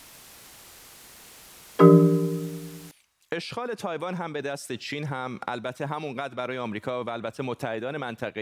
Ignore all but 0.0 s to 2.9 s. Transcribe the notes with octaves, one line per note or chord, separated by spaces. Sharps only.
E3 F3 D4 G4 A#4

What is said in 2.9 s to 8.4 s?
اشغال تایوان هم به دست چین هم البته همونقدر برای آمریکا و البته متحدان منطقه